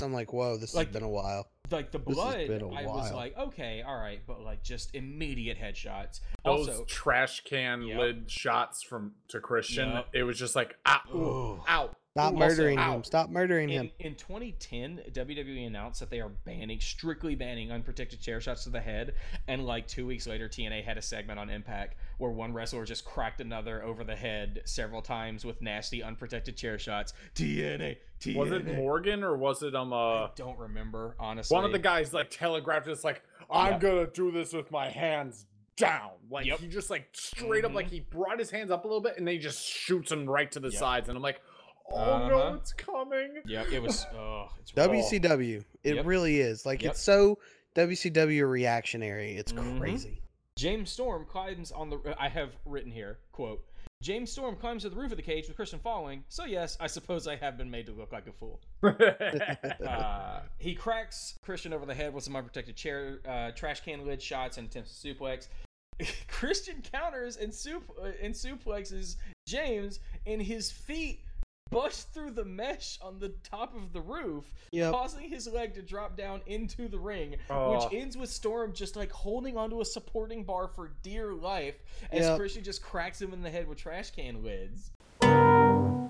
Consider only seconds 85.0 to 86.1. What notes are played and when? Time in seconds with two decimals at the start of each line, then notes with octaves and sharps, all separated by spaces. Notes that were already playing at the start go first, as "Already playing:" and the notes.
85.22 G2 C#3 B3 A#4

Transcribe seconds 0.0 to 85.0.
I'm like, whoa, this Like- has been a while. Like the blood I was like okay all right but like just immediate headshots Those also trash can Yep. lid shots from to Christian, Yep. it was just like, ah, ooh, ow. Stop Ooh, murdering also, him. Stop murdering In, him. in 2010, WWE announced that they are banning, strictly banning unprotected chair shots to the head. And like two weeks later, TNA had a segment on Impact where one wrestler just cracked another over the head several times with nasty unprotected chair shots. TNA, TNA. Was it Morgan or was it um uh Don't remember, honestly. one of the guys like telegraphed us like I'm Yeah. gonna do this with my hands down. Like Yep. he just like straight up like he brought his hands up a little bit and then he just shoots him right to the Yep. sides and I'm like, oh Uh-huh. no, it's coming. Yeah, it was. Oh, it's raw. WCW. It Yep. really is. Like Yep. it's so WCW reactionary. It's Mhm. crazy. James Storm climbs on the. I have written here, quote. James Storm climbs to the roof of the cage with Christian following. So yes, I suppose I have been made to look like a fool. uh, he cracks Christian over the head with some unprotected chair, uh, trash can lid shots, and attempts to suplex. Christian counters and sup- uh, and suplexes James, and his feet bust through the mesh on the top of the roof, Yep. causing his leg to drop down into the ring, Oh. which ends with Storm just like holding onto a supporting bar for dear life as Yep. Christian just cracks him in the head with trash can lids.